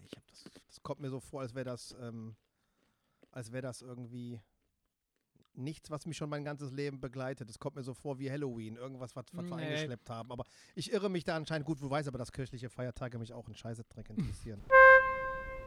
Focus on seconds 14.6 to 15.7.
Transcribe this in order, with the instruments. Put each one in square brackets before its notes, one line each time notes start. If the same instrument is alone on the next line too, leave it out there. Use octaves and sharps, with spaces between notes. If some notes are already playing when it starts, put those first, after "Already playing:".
[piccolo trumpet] C5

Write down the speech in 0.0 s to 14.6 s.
Ich habe das, das kommt mir so vor, als wäre das, ähm, als wäre das irgendwie nichts, was mich schon mein ganzes Leben begleitet. Es kommt mir so vor wie Halloween, irgendwas, was, was wir Nee. eingeschleppt haben. Aber ich irre mich da anscheinend gut. Du weißt aber, dass kirchliche Feiertage mich auch in Scheißedreck interessieren.